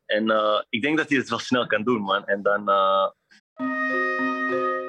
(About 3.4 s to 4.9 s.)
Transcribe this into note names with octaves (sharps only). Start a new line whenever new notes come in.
C4 D#5
F#4 C5
C4
F#4 C5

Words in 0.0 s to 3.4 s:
En eh, ik denk dat hij het wel snel kan doen, man. En dan eh,